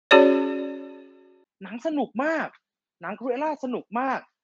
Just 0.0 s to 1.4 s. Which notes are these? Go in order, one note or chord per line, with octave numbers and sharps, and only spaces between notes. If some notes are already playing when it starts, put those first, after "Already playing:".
C#4 F#4 G#4 C#5 D5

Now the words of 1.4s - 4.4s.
หนังสนุกมาก หนัง Cruella สนุกมาก